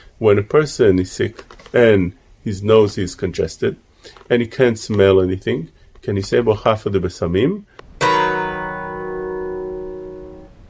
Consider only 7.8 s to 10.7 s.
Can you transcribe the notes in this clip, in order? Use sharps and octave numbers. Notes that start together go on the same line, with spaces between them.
D#3 F#3 B4 A#5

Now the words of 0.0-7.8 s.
When a person is sick and his nose is congested and he can't smell anything, can he say bracha for the Besamim?